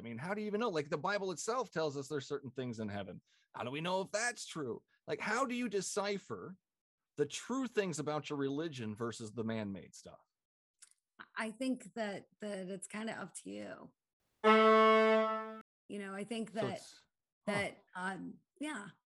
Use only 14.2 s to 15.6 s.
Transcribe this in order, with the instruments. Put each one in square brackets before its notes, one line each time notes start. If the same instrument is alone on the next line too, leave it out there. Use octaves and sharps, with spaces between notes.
[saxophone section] A3